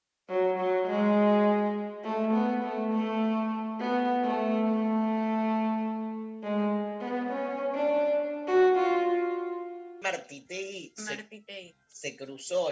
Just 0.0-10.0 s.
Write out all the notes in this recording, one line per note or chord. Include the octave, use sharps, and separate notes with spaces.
F#3
F#3
G#3
A3
B3
A3
A3
B3
A3
A3
G#3
B3
C#4
D4
F#4
F4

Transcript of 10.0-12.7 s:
Martitegui se, Martitegui. se cruzó,